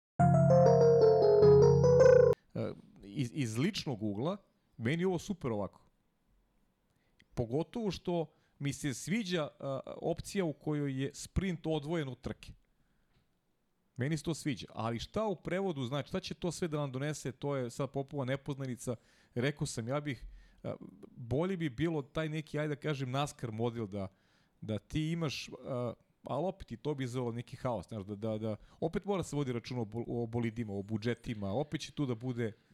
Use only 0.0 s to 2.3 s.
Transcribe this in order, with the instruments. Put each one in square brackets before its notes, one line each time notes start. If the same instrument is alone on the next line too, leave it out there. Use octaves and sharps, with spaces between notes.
[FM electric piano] F#2 C#3 F3 F5
E5
C5
A#4
A#4
A4
G#4
F2 C#3 F3 G#4
A#4
B4
C5
B4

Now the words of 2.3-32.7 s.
uh, iz, iz ličnog ugla meni je ovo super ovako. Pogotovo što mi se sviđa uh, opcija u kojoj je sprint odvojen od trke. Meni se to sviđa. Ali šta u prevodu znači, šta će to sve da nam donese, to je sad popova nepoznanica. Rekao sam, ja bih, bolje bi bilo taj neki, ajde da kažem, NASCAR model da, da ti imaš, ali opet i to bi izvelo neki haos, znaš, da, da, da, opet mora se vodi račun o bolidima, o budžetima, opet će tu da bude